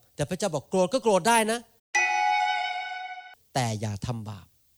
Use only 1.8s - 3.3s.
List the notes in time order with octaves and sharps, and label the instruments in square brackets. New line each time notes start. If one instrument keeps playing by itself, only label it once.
[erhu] F#5 [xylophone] G#5 B6